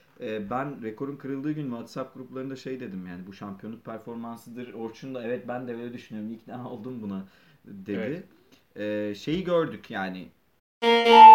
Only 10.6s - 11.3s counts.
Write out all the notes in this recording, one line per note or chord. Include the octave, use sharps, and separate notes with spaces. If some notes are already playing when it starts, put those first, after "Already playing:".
A#3
A#3
A5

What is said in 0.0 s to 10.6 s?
e, ben rekorun kırıldığı gün WhatsApp gruplarında şey dedim yani bu şampiyonluk performansıdır. Orçun da evet ben de öyle düşünüyorum. İkna oldum buna dedi. E, şeyi gördük yani